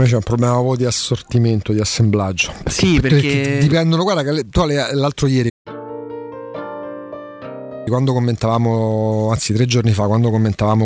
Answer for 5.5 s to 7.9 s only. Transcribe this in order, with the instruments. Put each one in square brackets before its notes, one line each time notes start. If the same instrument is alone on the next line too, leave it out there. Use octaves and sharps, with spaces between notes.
[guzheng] A#2 A3 D4 [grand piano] A4
[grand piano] A#4
A#4
C5
[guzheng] G3 D4 F4 [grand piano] D5
[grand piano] C5
D5
[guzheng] C3 G3 A#3 [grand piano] D#5
[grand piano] D#5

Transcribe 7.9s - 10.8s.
quando commentavamo, anzi tre giorni fa, quando commentavamo